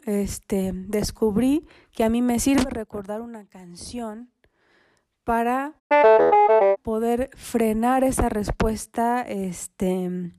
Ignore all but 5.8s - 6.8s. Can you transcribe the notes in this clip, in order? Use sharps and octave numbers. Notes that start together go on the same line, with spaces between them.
D4
A3
E2
G#4
A3
G3